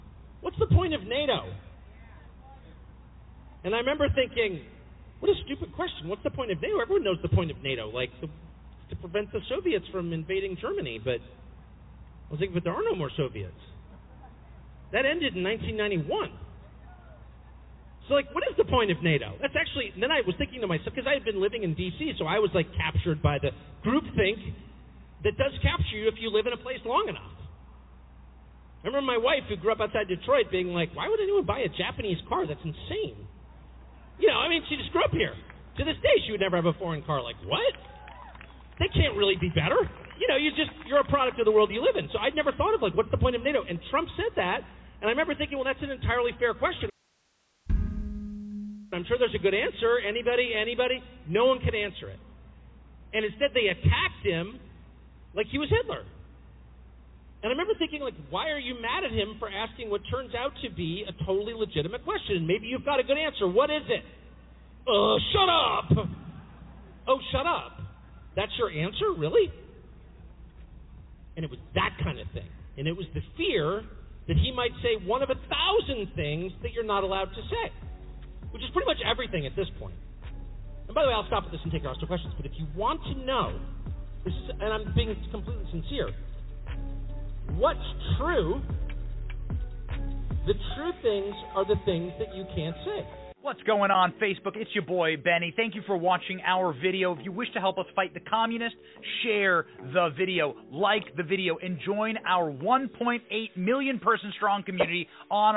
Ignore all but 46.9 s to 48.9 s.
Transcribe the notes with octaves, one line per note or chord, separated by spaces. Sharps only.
G#3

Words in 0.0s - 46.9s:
what's the point of NATO? And I remember thinking, what a stupid question. What's the point of NATO? Everyone knows the point of NATO, like the, to prevent the Soviets from invading Germany. But I was thinking, but there are no more Soviets. That ended in 1991. So like, what is the point of NATO? That's actually, then I was thinking to myself, because I had been living in D.C., so I was like captured by the groupthink that does capture you if you live in a place long enough. I remember my wife, who grew up outside Detroit, being like, why would anyone buy a Japanese car? That's insane. You know, I mean, she just grew up here. To this day, she would never have a foreign car. Like, what? They can't really be better. You know, you just, you're a product of the world you live in. So I'd never thought of, like, what's the point of NATO? And Trump said that, and I remember thinking, well, that's an entirely fair question.